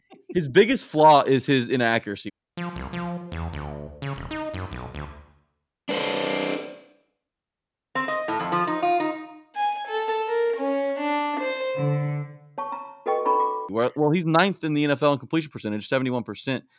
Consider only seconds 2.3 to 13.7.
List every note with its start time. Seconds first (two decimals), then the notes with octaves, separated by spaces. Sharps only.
2.57 F3
2.76 C2
2.93 F3
3.32 E2
3.53 D2
4.02 C#3
4.16 E1
4.31 D#4
4.54 F#2
4.72 B1
4.95 D2
5.89 D4 B4 C5
7.95 C4
8.08 D#5
8.28 A2
8.40 F2
8.52 F3
8.67 D#4
8.82 F4
9.00 D#4
9.56 G#5
9.87 A4
10.27 A#4
10.56 C#4
10.98 D4
11.40 C5
11.77 D3
12.58 C#5 A5 C#6
12.72 A#5
13.06 F#4 A4 B4 D#5 G5 C#6
13.25 D#4 A4 C#5 A#5 B5 C#6
13.39 D6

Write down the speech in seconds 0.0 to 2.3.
his biggest flaw is his inaccuracy.